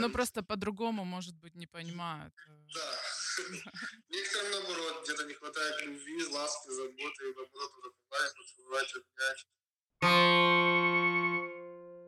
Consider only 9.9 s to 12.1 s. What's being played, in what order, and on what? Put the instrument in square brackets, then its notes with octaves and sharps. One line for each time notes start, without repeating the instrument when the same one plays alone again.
[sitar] F3 [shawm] C#6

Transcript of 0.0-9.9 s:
ну просто по-другому, может быть, не понимают. э. Да. Некоторым, наоборот, где-то не хватает любви, ласки, заботы, и наоборот, надо погладить, поцеловать, обнять.